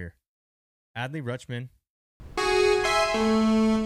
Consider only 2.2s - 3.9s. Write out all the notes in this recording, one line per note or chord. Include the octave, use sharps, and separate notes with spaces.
F#4 G#4 G#5
E5 G#5 C6
A3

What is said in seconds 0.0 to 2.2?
here. Adley Rutschman